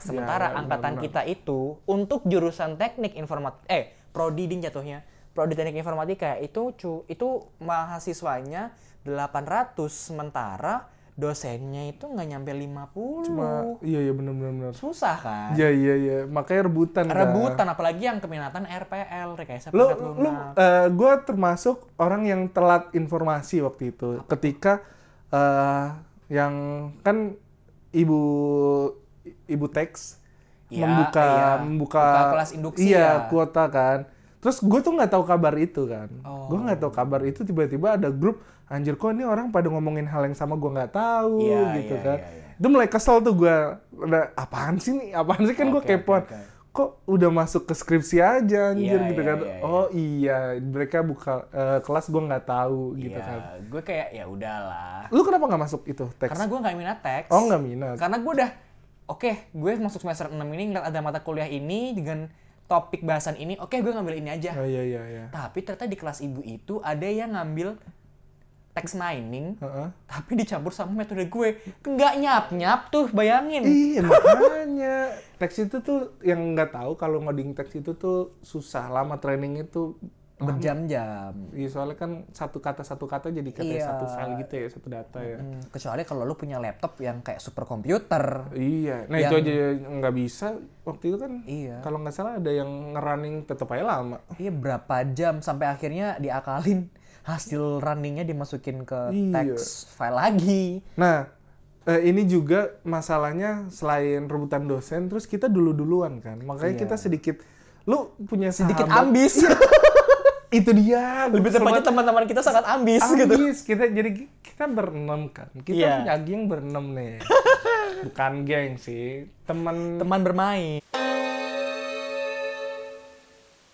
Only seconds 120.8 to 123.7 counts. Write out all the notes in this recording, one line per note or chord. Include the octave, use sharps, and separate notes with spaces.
C4 A4 C#5 D#5 D#6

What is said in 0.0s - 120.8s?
Sementara ya, angkatan benar-benar. kita itu untuk jurusan teknik informatika, eh prodi din jatuhnya, prodi teknik informatika itu cu, itu mahasiswanya 800 sementara dosennya itu nggak nyampe 50. Cuma, iya iya benar-benar. Susah kan? Iya iya iya, makanya rebutan. kan. Rebutan apalagi yang keminatan RPL, rekayasa Lu, perangkat lu, lunak. gue termasuk orang yang telat informasi waktu itu. Ketika eh yang kan ibu ibu teks Iya, membuka iya. membuka Buka kelas induksi iya ya. kuota kan. Terus gue tuh nggak tahu kabar itu kan. Oh. Gue nggak tahu kabar itu tiba-tiba ada grup anjir kok ini orang pada ngomongin hal yang sama gue nggak tahu Iya, gitu iya, kan. iya, iya. Itu mulai kesel tuh gue. Apaan sih nih? Apaan sih kan gue Oke, oke, kepoan. oke. Kok udah masuk ke skripsi aja anjir Iya, gitu iya, kan. iya, iya. Oh iya, mereka buka eh, kelas gue nggak tahu gitu Iya, kan. gue kayak ya udahlah. Lu kenapa nggak masuk itu teks? Karena gue nggak minat teks. Oh nggak minat. Karena gue udah oke gue masuk semester 6 ini ngeliat ada mata kuliah ini dengan topik bahasan ini, oke gue ngambil ini aja. Oh iya iya iya. Tapi ternyata di kelas ibu itu ada yang ngambil text mining, Heeh. tapi dicampur sama metode gue. Nggak nyap-nyap tuh, bayangin. Iya makanya teks itu tuh yang nggak tahu kalau ngoding teks itu tuh susah lama training itu Berjam-jam. Iya soalnya kan satu kata satu kata jadi kayak Iya. satu file gitu ya satu data ya. Hmm, kecuali kalau lu punya laptop yang kayak superkomputer. Iya, nah Yang- itu aja nggak bisa waktu itu kan. Iya. Kalau nggak salah ada yang ngerunning tetap aja lama. Iya berapa jam sampai akhirnya diakalin hasil runningnya dimasukin ke Iya. teks file lagi. Nah, eh, ini juga masalahnya selain rebutan dosen, terus kita dulu-duluan kan. Makanya Iya. kita sedikit, lu punya Sedikit ambis. Itu dia. Lebih tepatnya teman-teman kita sangat ambis, gitu. Ambis. Kita jadi kita berenam kan. Kita Iya. punya geng berenam nih. Bukan geng sih, teman Teman bermain.